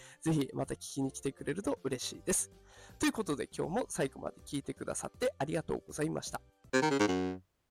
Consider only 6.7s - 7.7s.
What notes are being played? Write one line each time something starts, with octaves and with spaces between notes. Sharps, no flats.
C3
D#3
C#3
G#2
F#2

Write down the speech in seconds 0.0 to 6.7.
ぜひまた聞きに来てくれると嬉しいです。ということで今日も最後まで聞いてくださってありがとうございました。